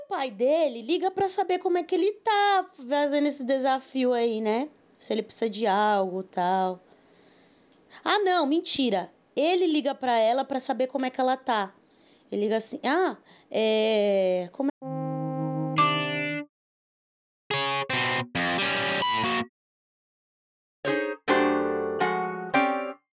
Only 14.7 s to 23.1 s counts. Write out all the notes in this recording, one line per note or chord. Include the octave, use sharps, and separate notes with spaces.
D#3 C4
C3 D4 D6
G#4 C#5
B2 C4
F2
G3 C#4
A2 B5
A#3 F#4
D#4 G#4 C5 C#5
F#2 A3 D4 F#4 G4 C5
F3 G#3 F#4 F#5
C4 C#4 G4 D5 G5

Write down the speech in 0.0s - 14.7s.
pai dele liga pra saber como é que ele tá fazendo esse desafio aí, né? Se ele precisa de algo tal. Ah, não, mentira. Ele liga pra ela pra saber como é que ela tá. Ele liga assim: Ah, é. Como